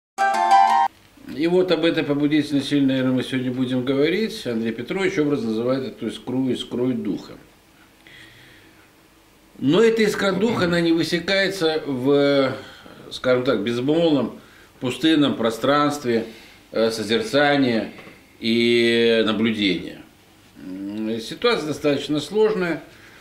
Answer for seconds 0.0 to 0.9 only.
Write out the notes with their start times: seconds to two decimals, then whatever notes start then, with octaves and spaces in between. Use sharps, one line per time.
0.18 G4 E5 G5
0.34 F4 A5
0.51 G5 A5 B5 C6
0.67 A#5 C6